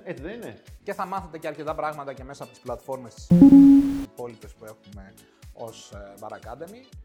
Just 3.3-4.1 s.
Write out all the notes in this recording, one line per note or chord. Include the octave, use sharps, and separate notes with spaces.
F3
C#4
C#4